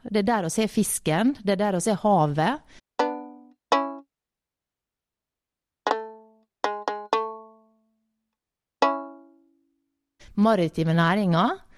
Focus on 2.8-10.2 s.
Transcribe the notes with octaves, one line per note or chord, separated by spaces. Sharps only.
B3 D4
C#4 E4
G#3
A3
G#3
G#3
A3
C#4 E4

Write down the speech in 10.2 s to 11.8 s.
maritime næringer.